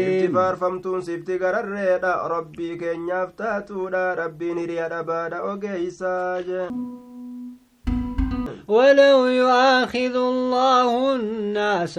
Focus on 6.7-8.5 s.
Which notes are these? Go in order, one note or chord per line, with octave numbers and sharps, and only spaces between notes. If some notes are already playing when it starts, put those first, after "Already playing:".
Already playing: B3
B3
C4
B3